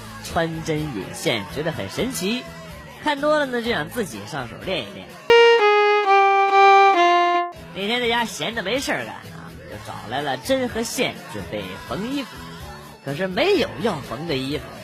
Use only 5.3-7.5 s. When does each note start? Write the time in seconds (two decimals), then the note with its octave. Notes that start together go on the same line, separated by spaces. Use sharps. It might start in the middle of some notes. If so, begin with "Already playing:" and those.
Already playing: A#4
5.61 G#4
6.07 G4
6.52 G4
6.96 F4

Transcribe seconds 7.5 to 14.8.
那天在家闲着没事干啊，就找来了针和线，准备缝衣服。可是没有要缝的衣服，